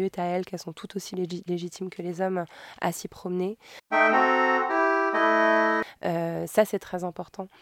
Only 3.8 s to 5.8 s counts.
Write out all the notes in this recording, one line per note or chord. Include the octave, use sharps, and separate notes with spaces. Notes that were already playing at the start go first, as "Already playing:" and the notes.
A3 D#4 E5 G5
C4 F#4 A4 A#5
E4 G4
A3 E4 D#5